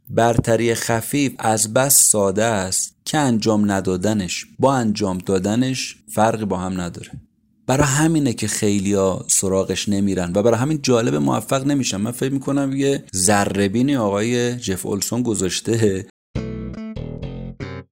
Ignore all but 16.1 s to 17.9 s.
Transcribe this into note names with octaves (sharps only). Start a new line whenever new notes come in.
B1 E3 G#3 A3
G3 A3
D#1
F1
F#2 C3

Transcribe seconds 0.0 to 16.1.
برتری خفیف از بس ساده است که انجام ندادنش. با انجام دادنش فرقی با هم نداره. برای همینه که خیلیا سراغش نمیرن و برای همین جالب موفق نمیشن. من فکر می‌کنم یه ذربینی آقای جف اولسون گذاشته